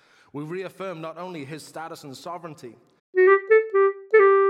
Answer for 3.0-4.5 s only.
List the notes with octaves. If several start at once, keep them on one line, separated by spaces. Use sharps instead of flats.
F#4
G4
A4
G4
A4
G4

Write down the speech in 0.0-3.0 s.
we reaffirm not only his status and sovereignty,